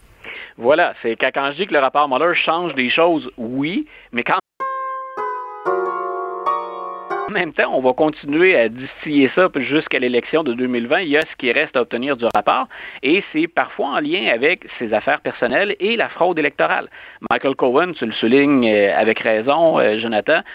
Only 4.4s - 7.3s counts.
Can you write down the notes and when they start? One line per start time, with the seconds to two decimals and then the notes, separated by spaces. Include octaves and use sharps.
4.60 C5
5.17 G#4 B4
5.65 F#3 F4 A#4
5.86 C#5
6.46 D5 A#5 C#6 D#6
7.10 F4 G4 F#5